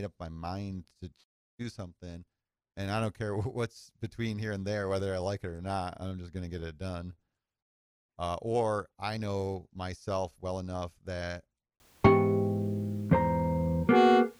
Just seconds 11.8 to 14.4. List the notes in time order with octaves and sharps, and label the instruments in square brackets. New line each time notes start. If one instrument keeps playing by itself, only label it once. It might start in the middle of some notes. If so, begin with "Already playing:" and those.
[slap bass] G#2 E3 B3 [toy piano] G4 G5
[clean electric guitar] E2 C5 A#5
[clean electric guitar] A#3 B3 G#4 [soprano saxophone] F#4